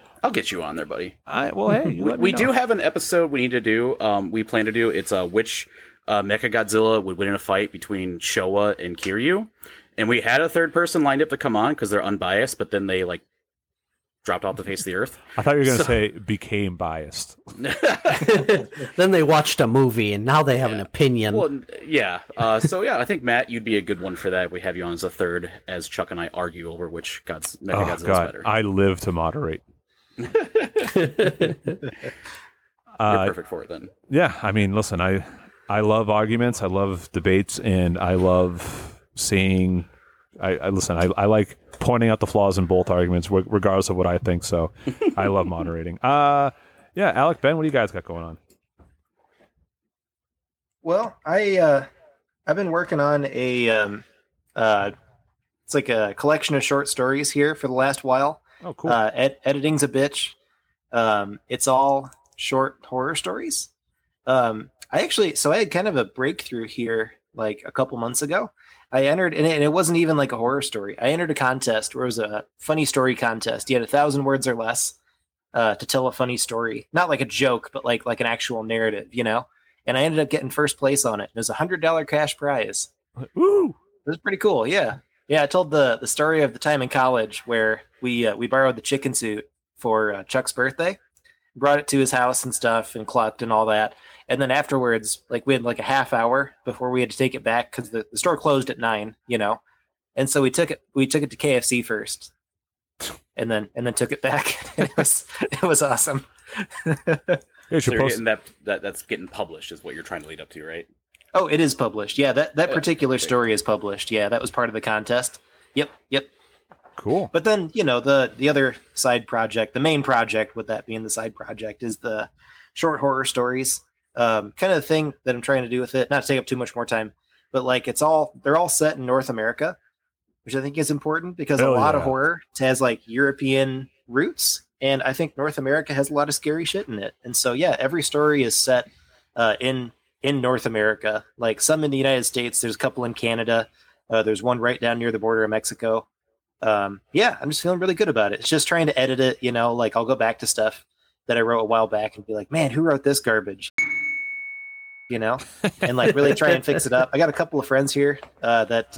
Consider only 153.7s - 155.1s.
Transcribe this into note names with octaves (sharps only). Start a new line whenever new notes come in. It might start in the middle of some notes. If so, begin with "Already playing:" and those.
C#7